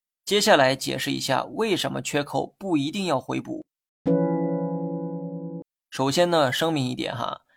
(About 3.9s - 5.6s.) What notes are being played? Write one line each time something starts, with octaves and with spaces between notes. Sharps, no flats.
E3 F3 C#4 E4 B4